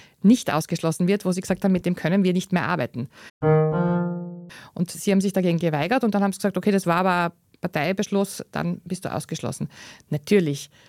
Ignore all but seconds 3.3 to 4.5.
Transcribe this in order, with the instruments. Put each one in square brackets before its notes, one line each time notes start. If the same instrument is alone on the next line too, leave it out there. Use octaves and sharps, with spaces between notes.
[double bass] D#3
F3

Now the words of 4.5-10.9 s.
Und sie haben sich dagegen geweigert und dann haben sie gesagt, okay, das war aber Parteibeschluss, dann bist du ausgeschlossen. Natürlich,